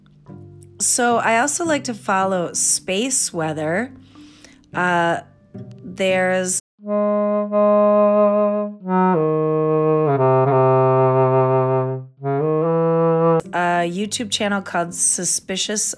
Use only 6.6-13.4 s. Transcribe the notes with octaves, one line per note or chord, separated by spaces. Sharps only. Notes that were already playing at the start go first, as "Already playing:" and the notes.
G#3
G#3
F#3
D#3
C#3
C3
C#3
C3
C#3
D#3
E3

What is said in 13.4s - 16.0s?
a YouTube channel called Suspicious